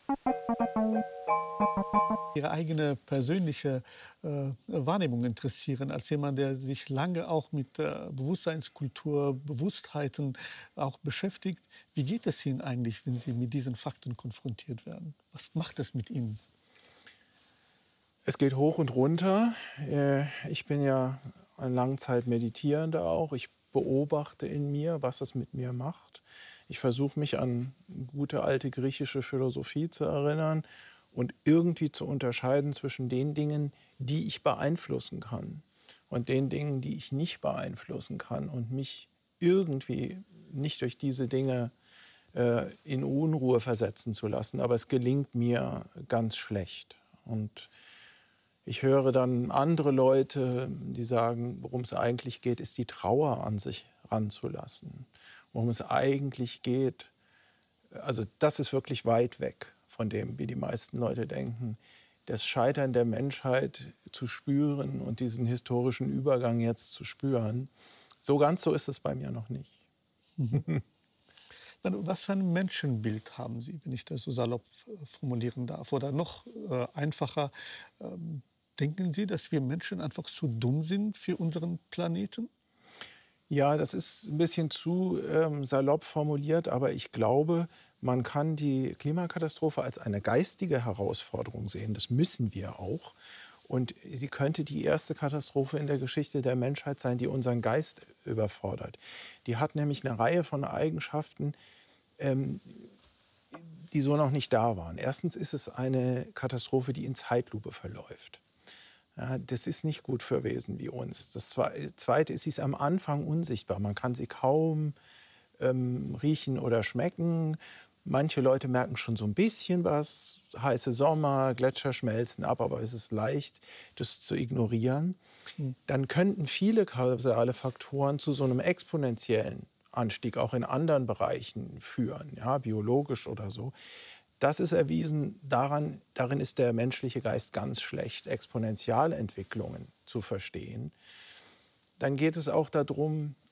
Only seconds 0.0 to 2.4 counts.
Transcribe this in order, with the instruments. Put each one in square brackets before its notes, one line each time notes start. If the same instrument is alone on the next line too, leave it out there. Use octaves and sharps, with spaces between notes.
[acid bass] C#4
[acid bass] C4 [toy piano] A#4 C#5 F#5
[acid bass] A#3
[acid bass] A#3 [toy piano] A#4 C#5 F#5
[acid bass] A3
[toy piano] A#4 C#5 F#5
A#4 D#5 G#5 C6
[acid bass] G#3 [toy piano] A#4 D#5 G#5 C6
[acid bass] G3
[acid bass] G#3 [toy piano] A#4 D#5 G#5 C6
[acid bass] A3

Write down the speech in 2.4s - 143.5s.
Ihre eigene persönliche äh, Wahrnehmung interessieren, als jemand, der sich lange auch mit äh, Bewusstseinskultur, Bewusstheiten auch beschäftigt. Wie geht es Ihnen eigentlich, wenn Sie mit diesen Fakten konfrontiert werden? Was macht es mit Ihnen? Es geht hoch und runter. Ich bin ja eine Langzeit Meditierender auch. Ich beobachte in mir, was es mit mir macht. Ich versuche mich an gute alte griechische Philosophie zu erinnern und irgendwie zu unterscheiden zwischen den Dingen, die ich beeinflussen kann und den Dingen, die ich nicht beeinflussen kann und mich irgendwie nicht durch diese Dinge äh, in Unruhe versetzen zu lassen. Aber es gelingt mir ganz schlecht. Und ich höre dann andere Leute, die sagen, worum es eigentlich geht, ist die Trauer an sich ranzulassen. Worum es eigentlich geht, also das ist wirklich weit weg von dem, wie die meisten Leute denken. Das Scheitern der Menschheit zu spüren und diesen historischen Übergang jetzt zu spüren, so ganz so ist es bei mir noch nicht. Was für ein Menschenbild haben Sie, wenn ich das so salopp formulieren darf? Oder noch äh, einfacher, ähm, Denken Sie, dass wir Menschen einfach zu dumm sind für unseren Planeten? Ja, das ist ein bisschen zu ähm, salopp formuliert, aber ich glaube, man kann die Klimakatastrophe als eine geistige Herausforderung sehen. Das müssen wir auch. Und sie könnte die erste Katastrophe in der Geschichte der Menschheit sein, die unseren Geist überfordert. Die hat nämlich eine Reihe von Eigenschaften, ähm, die so noch nicht da waren. Erstens ist es eine Katastrophe, die in Zeitlupe verläuft. Ja, das ist nicht gut für Wesen wie uns. Das Zweite ist, sie ist am Anfang unsichtbar. Man kann sie kaum ähm, riechen oder schmecken. Manche Leute merken schon so ein bisschen was. Heiße Sommer, Gletscher schmelzen ab, aber es ist leicht, das zu ignorieren. Hm. Dann könnten viele kausale Faktoren zu so einem exponentiellen Anstieg auch in anderen Bereichen führen, ja, biologisch oder so. Das ist erwiesen, daran, darin ist der menschliche Geist ganz schlecht, Exponentialentwicklungen zu verstehen. Dann geht es auch darum,